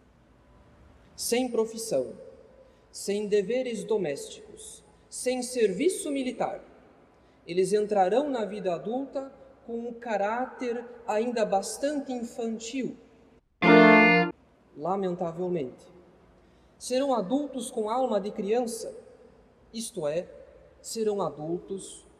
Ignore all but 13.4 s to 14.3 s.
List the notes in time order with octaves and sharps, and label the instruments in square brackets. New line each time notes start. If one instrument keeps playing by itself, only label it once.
[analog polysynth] F3 A#4 [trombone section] A3 [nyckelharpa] D4 [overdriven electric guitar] F4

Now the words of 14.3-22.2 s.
lamentavelmente. Serão adultos com alma de criança, isto é, serão adultos